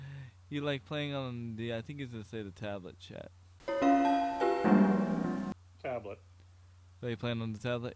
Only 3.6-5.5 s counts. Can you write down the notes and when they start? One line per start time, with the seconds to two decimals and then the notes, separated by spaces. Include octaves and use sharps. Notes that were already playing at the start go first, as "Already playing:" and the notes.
3.68 E4 C#5
3.82 C#4 F4 F5
4.05 A5
4.40 F4 G4 B4 G#5
4.64 F3 G3 G#3 A#3 C4 D4
5.24 G3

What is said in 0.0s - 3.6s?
You like playing on the? I think it's gonna say the tablet chat.